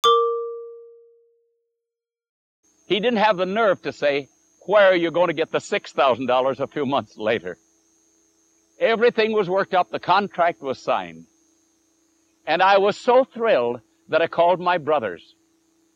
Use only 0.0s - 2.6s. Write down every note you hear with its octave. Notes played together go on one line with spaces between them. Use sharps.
A#4 D6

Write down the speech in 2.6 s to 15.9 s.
He didn't have the nerve to say, where are you going to get the $6,000 a few months later? Everything was worked up. The contract was signed. And I was so thrilled that I called my brothers.